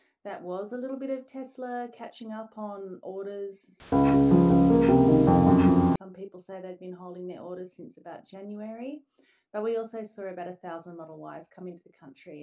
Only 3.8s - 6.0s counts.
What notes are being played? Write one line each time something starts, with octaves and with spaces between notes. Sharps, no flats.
C#2
C#3
F3
C#2
A#3
C3
D#3
F2
F#2
F3